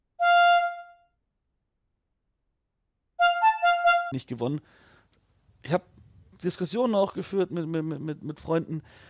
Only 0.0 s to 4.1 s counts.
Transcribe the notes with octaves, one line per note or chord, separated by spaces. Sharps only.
F5
F5
A5
F5
F5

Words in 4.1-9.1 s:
nicht gewonnen. Ich habe Diskussionen auch geführt mit, mit, mit, mit Freunden,